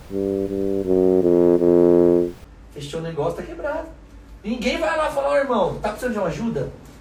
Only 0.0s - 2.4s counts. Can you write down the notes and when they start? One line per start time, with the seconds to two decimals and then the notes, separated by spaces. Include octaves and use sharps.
0.11 G2
0.48 G2
0.85 F#2
1.23 F2
1.59 F2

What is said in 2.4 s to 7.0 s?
Fechou o negócio, tá quebrado. Ninguém vai lá falar, ô irmão, tá precisando de uma ajuda?